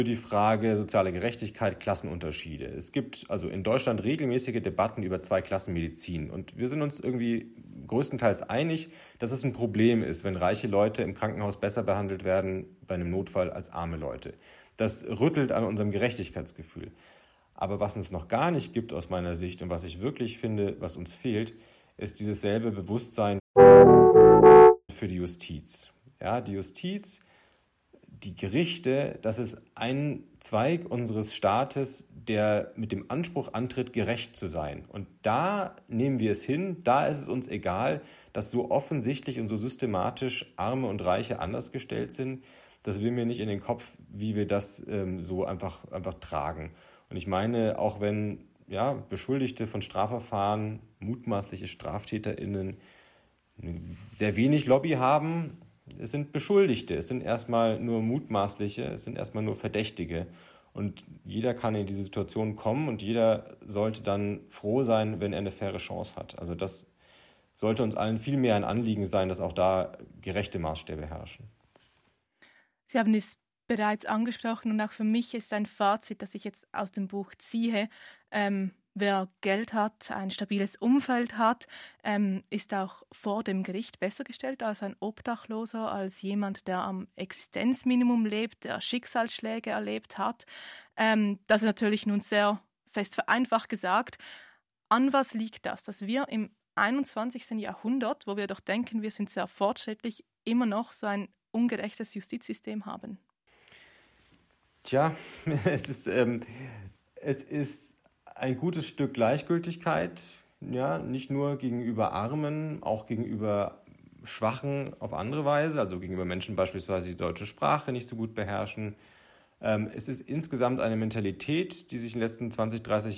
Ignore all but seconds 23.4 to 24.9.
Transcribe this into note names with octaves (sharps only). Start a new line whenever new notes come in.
E2 B2 G3 G4 B4
F#4 A4
A1 A2 E3 F#4 A4
F#4 A4